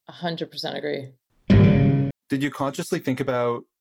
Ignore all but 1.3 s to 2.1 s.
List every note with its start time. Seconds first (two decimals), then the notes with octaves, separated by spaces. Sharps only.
1.50 G#1 A#2 G3
1.63 C#3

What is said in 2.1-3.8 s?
did you consciously think about